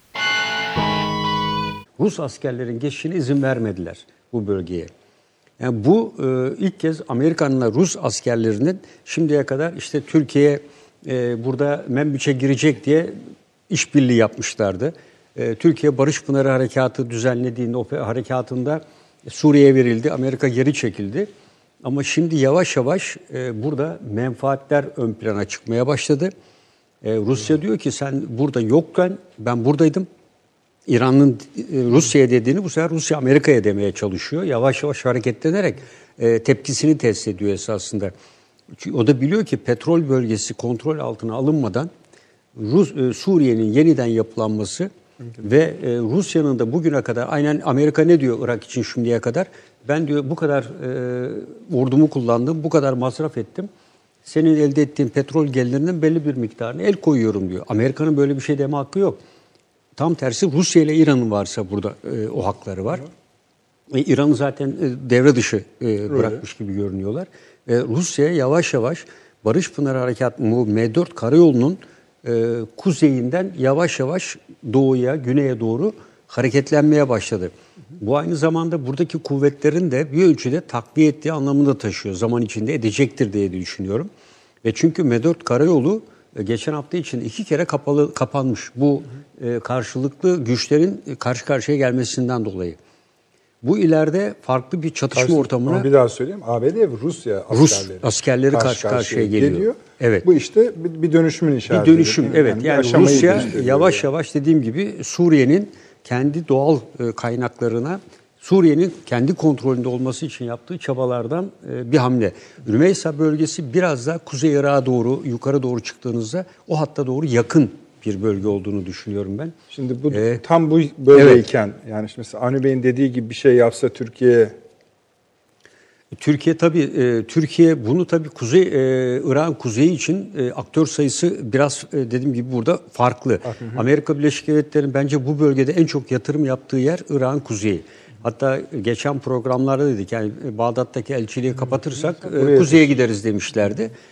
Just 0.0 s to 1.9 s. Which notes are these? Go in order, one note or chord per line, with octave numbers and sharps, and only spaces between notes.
A3 C#4 F#6 C7
G1 D#3 G#3 B5 C#6
B4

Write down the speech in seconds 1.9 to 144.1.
Rus askerlerin geçişine izin vermediler bu bölgeye. Yani bu e, ilk kez Amerikan'la Rus askerlerinin şimdiye kadar işte Türkiye e, burada Membüç'e girecek diye işbirliği yapmışlardı. E, Türkiye Barış Pınarı Harekatı düzenlediğinde o harekatında Suriye'ye verildi, Amerika geri çekildi. Ama şimdi yavaş yavaş e, burada menfaatler ön plana çıkmaya başladı. E, Rusya diyor ki sen burada yokken ben buradaydım. İran'ın e, Rusya'ya dediğini bu sefer Rusya Amerika'ya demeye çalışıyor. Yavaş yavaş hareketlenerek e, tepkisini test ediyor esasında. Çünkü o da biliyor ki petrol bölgesi kontrol altına alınmadan Rus, e, Suriye'nin yeniden yapılanması ve e, Rusya'nın da bugüne kadar aynen Amerika ne diyor Irak için şimdiye kadar? Ben diyor bu kadar e, ordumu kullandım, bu kadar masraf ettim. Senin elde ettiğin petrol gelirinin belli bir miktarını el koyuyorum diyor. Amerika'nın böyle bir şey deme hakkı yok. Tam tersi Rusya ile İran'ın varsa burada e, o hakları var. E, İran'ı zaten e, devre dışı e, bırakmış gibi görünüyorlar. Ve Rusya yavaş yavaş Barış Pınarı Harekat bu M4 karayolunun e, kuzeyinden yavaş yavaş doğuya, güneye doğru hareketlenmeye başladı. Bu aynı zamanda buradaki kuvvetlerin de bir ölçüde takviye ettiği anlamını da taşıyor. Zaman içinde edecektir diye düşünüyorum. Ve çünkü M4 karayolu e, geçen hafta için iki kere kapalı kapanmış. Bu e, karşılıklı güçlerin karşı karşıya gelmesinden dolayı. Bu ileride farklı bir çatışma Karşı- ortamına bir daha söyleyeyim. ABD ve Rusya Rus askerleri, askerleri karşı karşıya geliyor. Evet. Bu işte bir, bir dönüşümün bir işareti. dönüşüm. Evet bir yani aşamayı Rusya yavaş yani. yavaş dediğim gibi Suriye'nin kendi doğal e, kaynaklarına Suriye'nin kendi kontrolünde olması için yaptığı çabalardan e, bir hamle. Rümeysa bölgesi biraz daha Kuzey Irak'a doğru, yukarı doğru çıktığınızda o hatta doğru yakın bir bölge olduğunu düşünüyorum ben. Şimdi bu Ee, tam bu böyleyken yani şimdi mesela Avni Bey'in dediği gibi bir şey yapsa Türkiye Türkiye tabii e, Türkiye bunu tabii Kuzey e, İran kuzeyi için e, aktör sayısı biraz e, dediğim gibi burada farklı. Amerika Birleşik Devletleri'nin bence bu bölgede en çok yatırım yaptığı yer İran kuzeyi. Hatta geçen programlarda dedik yani Bağdat'taki elçiliği kapatırsak e, kuzeye gideriz demişlerdi.